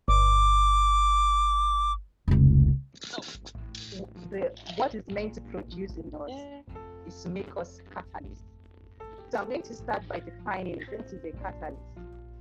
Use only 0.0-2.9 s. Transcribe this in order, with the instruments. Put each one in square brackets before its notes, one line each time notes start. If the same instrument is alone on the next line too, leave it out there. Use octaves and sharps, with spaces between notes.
[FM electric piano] G1 [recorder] D6
[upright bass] F1 C#2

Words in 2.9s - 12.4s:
the, what is meant to produce in us is to make us catalysts. So I'm going to start by defining what is a catalyst.